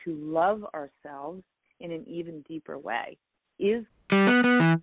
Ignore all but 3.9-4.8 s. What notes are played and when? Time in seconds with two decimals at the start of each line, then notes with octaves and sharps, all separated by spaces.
4.12 G3
4.27 B3
4.44 B3
4.60 E3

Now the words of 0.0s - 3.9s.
to love ourselves in an even deeper way is